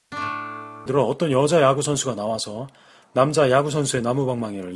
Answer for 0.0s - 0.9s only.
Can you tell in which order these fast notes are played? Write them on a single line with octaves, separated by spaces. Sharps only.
D4 A3 A2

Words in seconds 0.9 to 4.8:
들어 어떤 여자 야구 선수가 나와서 남자 야구 선수의 나무방망이를